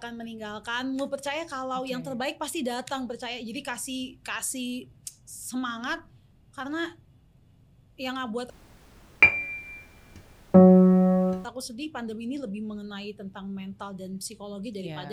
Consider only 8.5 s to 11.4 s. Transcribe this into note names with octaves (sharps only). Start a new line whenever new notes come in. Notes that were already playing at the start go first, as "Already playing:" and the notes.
D7
F#3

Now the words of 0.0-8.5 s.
akan meninggalkanmu, percaya kalau Oke. yang terbaik pasti datang, percaya. Jadi kasih kasih semangat karena yang buat